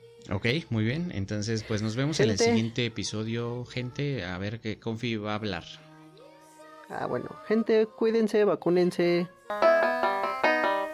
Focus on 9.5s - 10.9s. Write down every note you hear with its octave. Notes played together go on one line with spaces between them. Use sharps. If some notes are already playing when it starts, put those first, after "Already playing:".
Already playing: G#3
B3 E4
B3
G3
C4
B3 D#4
G3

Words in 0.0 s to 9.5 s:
Ok, muy bien. Entonces, pues nos vemos en el siguiente episodio, gente. A ver qué Confi va a hablar. Ah, bueno, gente, cuídense, vacúnense,